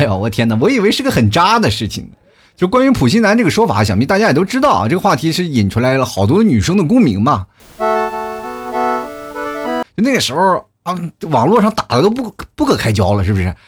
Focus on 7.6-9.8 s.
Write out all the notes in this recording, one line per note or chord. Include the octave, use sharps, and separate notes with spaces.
A3 F#4 A4 E5
A5
A3 F#4 A4
B3 F#4 A4
B3 F#4 A4 E5
D4 A4
D4 A4 B4
D5
E5
B3 E4 B5